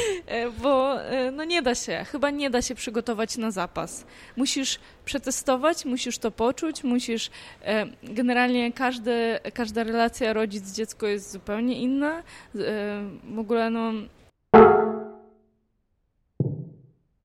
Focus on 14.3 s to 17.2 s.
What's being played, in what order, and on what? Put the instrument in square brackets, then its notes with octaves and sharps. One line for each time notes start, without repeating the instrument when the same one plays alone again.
[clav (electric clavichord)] A3 F#4 G#4 A4 E5 F5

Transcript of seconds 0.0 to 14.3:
E, bo e, no nie da się, chyba nie da się przygotować na zapas. Musisz przetestować, musisz to poczuć, musisz... E, generalnie każdy, każda relacja rodzic-dziecko jest zupełnie inna. W ogóle no